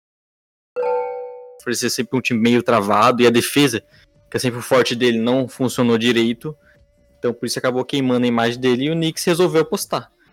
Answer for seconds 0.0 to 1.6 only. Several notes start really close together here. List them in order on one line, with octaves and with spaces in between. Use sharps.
B4 C#5 A5 G5